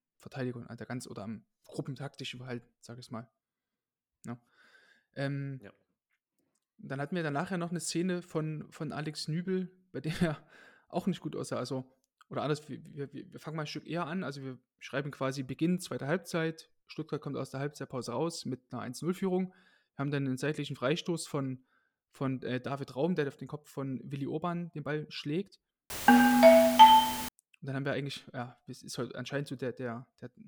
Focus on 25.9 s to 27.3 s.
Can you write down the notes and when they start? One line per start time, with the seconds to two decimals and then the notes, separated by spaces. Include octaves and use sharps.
26.08 B3
26.43 E5
26.79 A5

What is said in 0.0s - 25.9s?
Verteidigung, der ganz oder am gruppentaktischen Verhalten, sage ich mal. Ja. Ähm, ja. Dann hatten wir dann nachher noch eine Szene von, von Alex Nübel, bei der er auch nicht gut aussah. Also, oder anders, wir, wir, wir fangen mal ein Stück eher an. Also wir schreiben quasi Beginn zweite Halbzeit. Stuttgart kommt aus der Halbzeitpause raus mit einer 1-0-Führung. Wir haben dann einen seitlichen Freistoß von, von äh, David Raum, der auf den Kopf von Willi Orban den Ball schlägt.